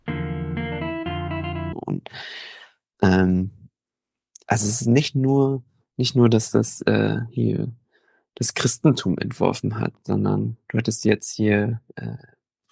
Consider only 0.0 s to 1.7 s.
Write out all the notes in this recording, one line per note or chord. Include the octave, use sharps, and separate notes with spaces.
E2 D3 F3 A#3
A#3
D4
E4
F2 D3 F3 F4
E4
F4
E4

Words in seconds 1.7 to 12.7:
Und ähm, also es ist nicht nur, nicht nur, dass das äh, hier das Christentum entworfen hat, sondern du hattest jetzt hier äh,